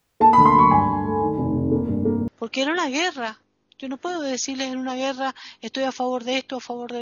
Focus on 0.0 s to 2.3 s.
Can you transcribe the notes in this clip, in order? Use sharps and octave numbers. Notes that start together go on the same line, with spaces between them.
A#3 A5
B5
D2
C6
F#3 C#6
G2 G#5
G2
A3
D#3
F1
C3
A#3
G2
A#3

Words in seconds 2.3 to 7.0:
porque era una guerra, yo no puedo decirles en una guerra estoy a favor de esto, a favor de